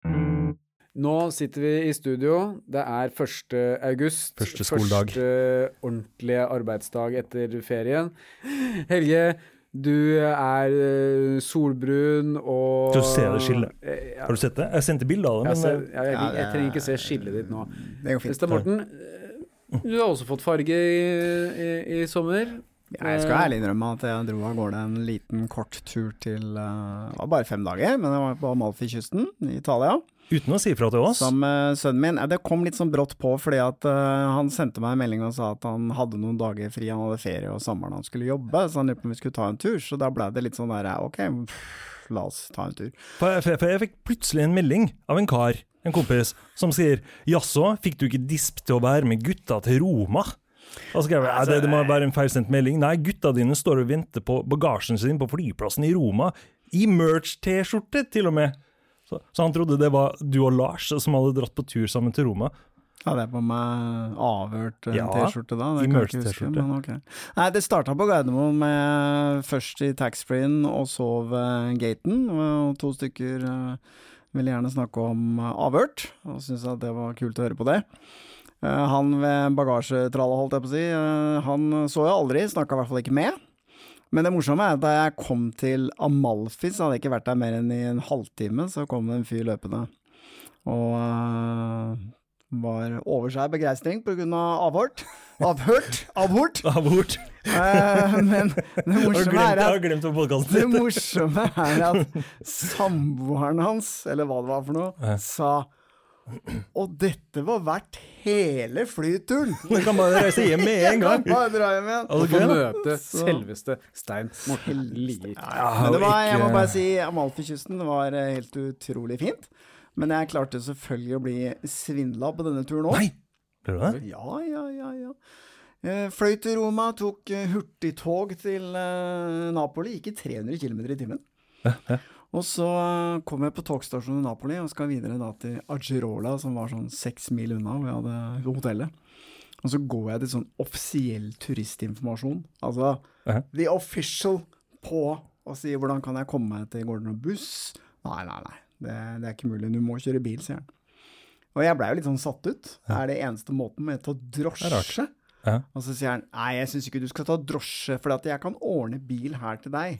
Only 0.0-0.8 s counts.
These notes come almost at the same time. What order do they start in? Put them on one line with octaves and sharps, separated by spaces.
E2 D#3 D3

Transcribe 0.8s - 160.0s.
Nå sitter vi i studio. Det er 1. august. Første skoledag. Første ordentlige arbeidsdag etter ferien. Helge, du er eh, solbrun og Du ser det skillet. Eh, ja, Har du sett det? Jeg sendte bilde av det. jeg, ser, jeg, jeg, jeg trenger ikke se skillet ditt nå. Det går fint. Sten Morten, du har også fått farge i, i, i sommer. Jeg skal ærlig innrømme at jeg dro av gårde en liten kort tur til eh, Det var bare fem dager, men jeg var på Amalfi-kysten i Italia. uten å si fra til oss. Sammen med sønnen min. Eh, Det kom litt sånn brått på, fordi at eh, han sendte meg en melding og sa at han hadde noen dager fri, han hadde ferie og sommeren han skulle jobbe, så han lurte på om vi skulle ta en tur. Så da ble det litt sånn der ok, la oss ta en tur. For jeg- for jeg fikk plutselig en melding av en kar, en kompis, som sier Jaså, fikk du ikke disp til å være med gutta til Roma? Da skrev jeg det, det må være en feilsendt melding. Nei, gutta dine står og venter på bagasjen sin på flyplassen i Roma. I merch-T-skjorte, til og med. Så, så han trodde det var du og Lars som hadde dratt på tur sammen til Roma. Hadde jeg på meg avhørt En Ja, T-skjorte da? Det i kan jeg huske, men ok. Nei, det starta på Gardermoen med først i taxfree-en og så ved gaten. Og to stykker eh, ville gjerne snakke om eh, avhørt, og syntes at det var kult å høre på det. Eh, han ved bagasjetrallet, holdt jeg på å si, eh, han så jeg aldri, snakka i hvert fall ikke med. Men det morsomme er at da jeg kom til Amalfi, så hadde jeg ikke vært der mer enn i en halvtime, så kom det en fyr løpende. Og eh, var over seg begeistring av avhørt. Avhørt! Avhort! Avhort. Eh, men det morsomme er at det morsomme er at samboeren hans, eller hva det var for noe, sa Og dette var verdt hele flyturen! Du kan bare reise hjem med en gang. Bare dra hjem igjen. Og få møte Så- selveste Stein Morten Lier. Men det var, jeg må bare si, Amalfi-kysten var eh, helt utrolig fint. Men jeg klarte selvfølgelig å bli svindla på denne turen òg. Ble du det? Ja, ja, ja, ja. Eh, Fløy til Roma, tok eh, hurtigtog til Napoli. Gikk i 300 km i timen. Og så kom jeg på togstasjonen i Napoli og skal videre da til Agerola, som var sånn seks mil unna hvor jeg hadde hotellet. Og så går jeg til sånn offisiell turistinformasjon, altså Ja. the official, på og sier hvordan kan jeg komme meg til Gordon og buss? Nei, nei, nei, det, det er ikke mulig, du må kjøre bil, sier han. Og jeg blei jo litt sånn satt ut. Det Er det eneste måten med å ta Det er drosje? Ja. Og så sier han nei, jeg syns ikke du skal ta drosje, for at jeg kan ordne bil her til deg.